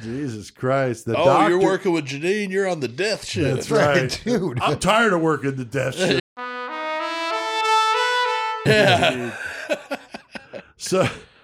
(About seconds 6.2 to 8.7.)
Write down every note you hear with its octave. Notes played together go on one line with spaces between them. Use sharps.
B3
D#4
E4
A4
A4
B4
A4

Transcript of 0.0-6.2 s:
Jesus Christ! The oh, doctor, you're working with Genene. You're on the death shift. That's right, right, dude. I'm tired of working the death shift.